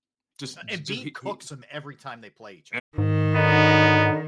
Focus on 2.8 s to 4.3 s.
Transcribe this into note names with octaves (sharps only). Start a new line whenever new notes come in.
G#2 D#3
D3 F#3 B3 D#4